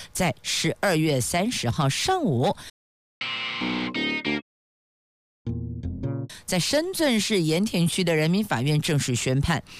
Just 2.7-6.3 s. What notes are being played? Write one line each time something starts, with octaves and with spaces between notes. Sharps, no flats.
A#2 C4
B1
D1 D#4
D2 A#3
E2 A#2
E1 F2
A#2 C#3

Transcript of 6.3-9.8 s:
在深圳市盐田区的人民法院正式宣判，